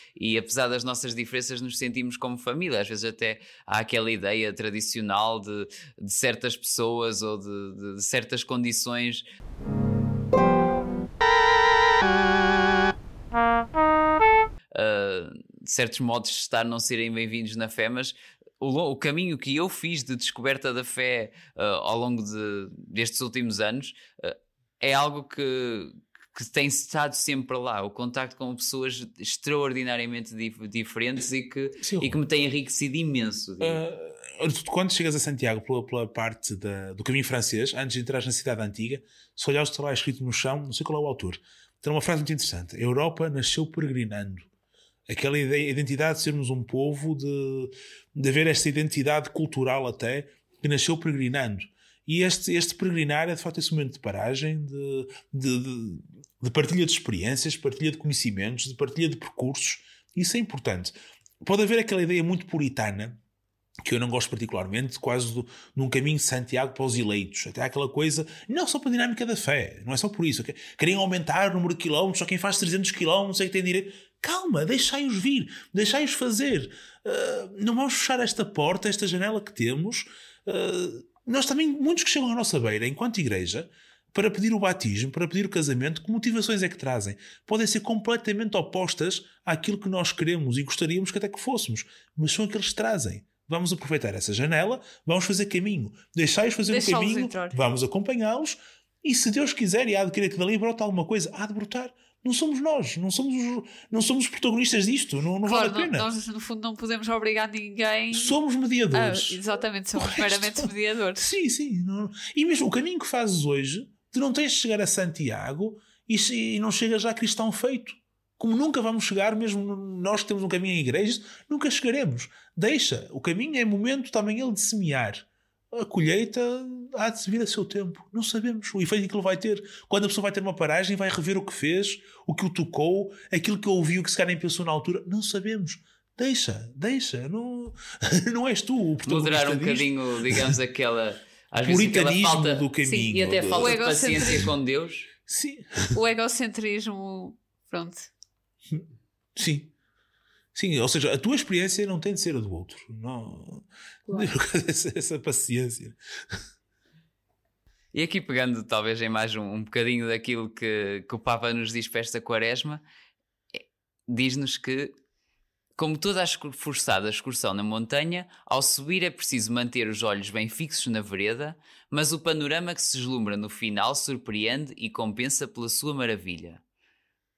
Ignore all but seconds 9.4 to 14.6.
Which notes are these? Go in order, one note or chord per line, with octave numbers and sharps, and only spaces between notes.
G#2 C#3 A#3
F3 G3 B3 G4 C5
A4 A#4 G5 A#5 B5
G3 F#4 G#5
A#3
D#4
A4